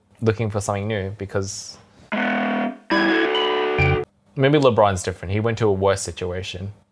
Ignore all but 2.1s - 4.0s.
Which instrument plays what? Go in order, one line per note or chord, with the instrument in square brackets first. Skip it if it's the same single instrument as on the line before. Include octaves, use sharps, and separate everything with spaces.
[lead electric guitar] G#3 B3
[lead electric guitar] E2 G3 [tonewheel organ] E4 G#6
[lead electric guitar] F#4 A4
[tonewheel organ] B5
F2 C#3 G5